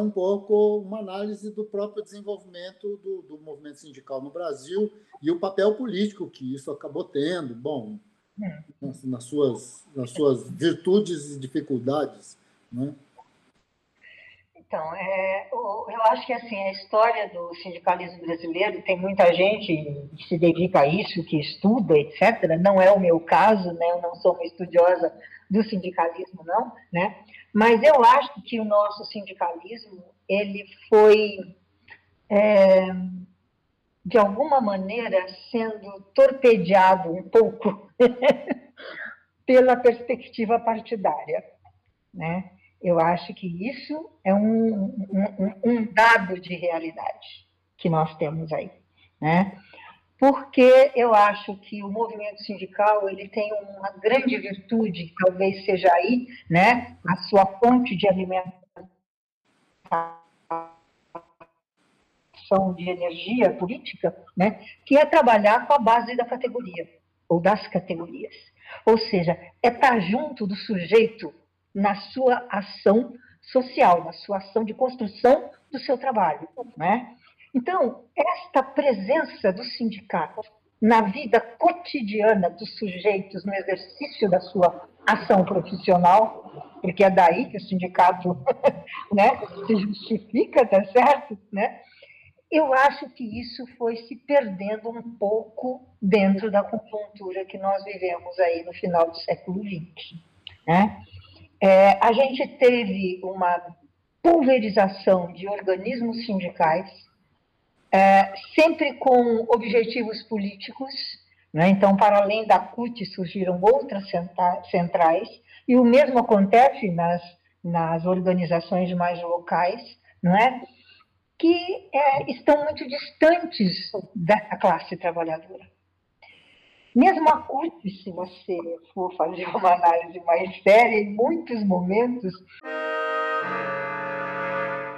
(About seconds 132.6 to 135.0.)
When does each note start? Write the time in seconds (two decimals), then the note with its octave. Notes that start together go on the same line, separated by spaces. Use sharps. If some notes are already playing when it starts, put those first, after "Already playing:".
132.64 C4 D#4 A#4 D#5
133.40 A2 C#3 F#3 A#3 B3 D4